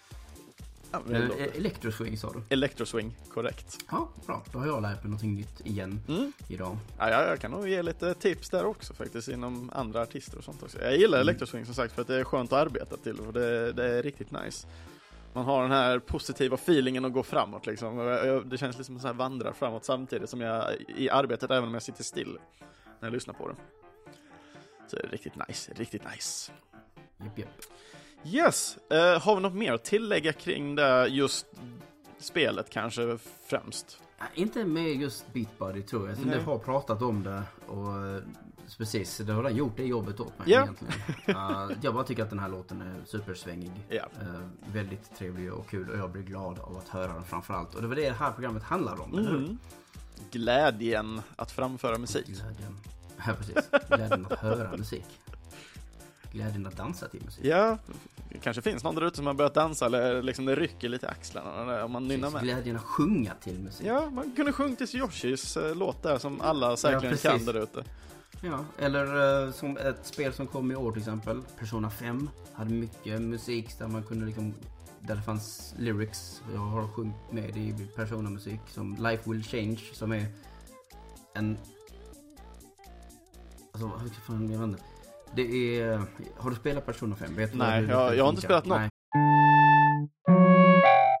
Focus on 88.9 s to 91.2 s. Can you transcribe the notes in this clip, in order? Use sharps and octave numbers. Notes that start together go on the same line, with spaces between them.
D3 A5
F3 F#3 C#5
E5 F#5 G5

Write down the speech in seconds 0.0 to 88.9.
Ja, Eh, Electroswing sa du? Electroswing, korrekt. Ja, bra. Då har jag lärt mig någonting nytt igen Mm. idag. Ja, ja, jag kan nog ge lite tips där också faktiskt inom andra artister och sånt också. Jag gillar Mm. Electroswing som sagt för att det är skönt att arbeta till och det, det är riktigt nice. Man har den här positiva feelingen att gå framåt liksom. Det känns liksom så här vandrar framåt samtidigt som jag i arbetet även om jag sitter still när jag lyssnar på det. Så det är riktigt nice, riktigt nice. Japp, japp. Yes, eh, har vi något mer att tillägga kring det just spelet kanske främst? Äh, Inte med just Beat Buddy tror jag. Nej. det har pratat om det och eh, precis, det har redan gjort det jobbet åt mig Ja. egentligen. Uh, jag bara tycker att den här låten är supersvängig. Ja. Eh, väldigt trevlig och kul och jag blir glad av att höra den framförallt. Och det var det det här programmet handlar om, eller hur? Mm. Glädjen att framföra musik. Glädjen. Ja, precis. Glädjen att höra musik. Glädjen att dansa till musik. Ja, det kanske finns någon där ute som har börjat dansa eller liksom det rycker lite i axlarna om man nynnar med. Glädjen att sjunga till musik. Ja, man kunde sjungit till Yoshis eh, låt där som alla säkerligen precis. kan där ute. Ja, eller eh, som ett spel som kom i år till exempel. Persona 5 hade mycket musik där man kunde liksom där det fanns lyrics. Jag har sjungit med i Persona-musik som Life Will Change som är en... Alltså, vad fan, jag vet inte. Det är... Har du spelat Persona 5? Vet du Nej, hur jag, jag har inte spelat något.